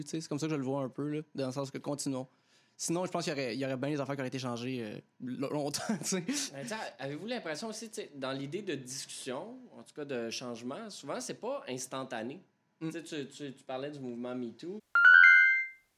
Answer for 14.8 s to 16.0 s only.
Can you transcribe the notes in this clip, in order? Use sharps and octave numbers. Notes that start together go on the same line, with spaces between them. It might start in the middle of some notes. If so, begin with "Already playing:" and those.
F6
F#6
G6
C7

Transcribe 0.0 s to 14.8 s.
C'est comme ça que je le vois un peu, là, dans le sens que continuons. Sinon, je pense qu'il y aurait, y aurait bien des affaires qui auraient été changées euh, longtemps. Ben, avez-vous l'impression aussi, dans l'idée de discussion, en tout cas de changement, souvent, c'est pas instantané. Mm. Tu, tu, tu, parlais du mouvement MeToo.